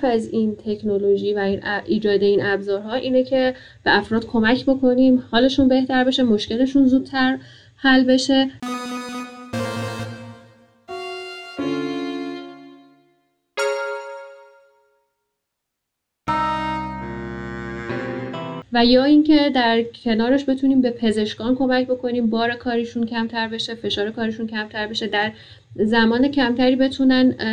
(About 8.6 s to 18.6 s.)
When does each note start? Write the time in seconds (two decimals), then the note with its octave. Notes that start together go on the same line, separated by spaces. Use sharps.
8.62 B3 D#6
9.53 A2 A#3 C5
10.89 F#4 F5
11.58 D3 C#4 F4
13.57 G#4 C#5 A#5 F6
16.28 C2 D#4 A#5 E6
17.01 A#2
17.89 B2 G3 C4
18.34 C3 E3 E4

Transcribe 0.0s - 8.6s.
از این تکنولوژی و این ایجاد این ابزارها اینه که به افراد کمک بکنیم. حالشون بهتر بشه مشکلشون زودتر. حل بشه